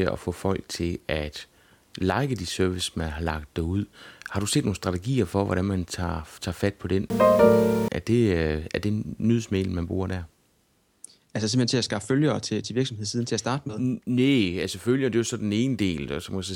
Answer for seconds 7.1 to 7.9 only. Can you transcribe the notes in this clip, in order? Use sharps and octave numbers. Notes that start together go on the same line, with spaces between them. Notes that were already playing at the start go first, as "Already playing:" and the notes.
Already playing: A2 G3 A#3
C5 D#5
A2 F#3 A3 A#4 D5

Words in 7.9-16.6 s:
Er det, øh, er det en nyhedsmail, man bruger der? Altså simpelthen til at skaffe følgere til, til virksomhedssiden til at starte med? Nej, altså følgere, det er jo så den ene del, og så må jeg så